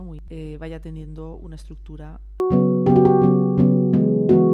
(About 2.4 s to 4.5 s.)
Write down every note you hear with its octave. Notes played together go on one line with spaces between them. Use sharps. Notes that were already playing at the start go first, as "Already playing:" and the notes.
Already playing: F#4
C#3 F#3 B3
C#3 F#3 B3 G4
F#4
G4
C#3 F#3 B3
C#3 F#3 B3
E3 G#3 B3
E3 G#3 B3 F#4